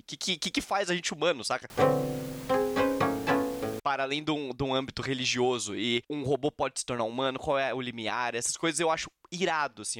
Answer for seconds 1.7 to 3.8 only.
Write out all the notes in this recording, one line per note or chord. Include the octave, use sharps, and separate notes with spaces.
B2 D3 E3 F#3 C4
C4 G#4
C#4 D#4 B4 C5
A2 F#3 A#3 C#4 D#4
A3 B3 C#4 E4 F4 A5
A2